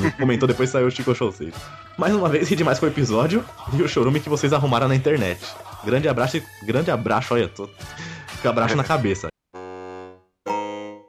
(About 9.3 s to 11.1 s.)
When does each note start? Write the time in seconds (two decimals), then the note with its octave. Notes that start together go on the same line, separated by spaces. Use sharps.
9.54 F#2
10.46 G#2 B4 G5 A#5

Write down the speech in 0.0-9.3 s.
comentou depois saiu o Chico Show 6. Mais uma vez, ri demais com o episódio e o chorume que vocês arrumaram na internet. Grande abraço e. Grande abraço, olha, tô. Com abraço na cabeça.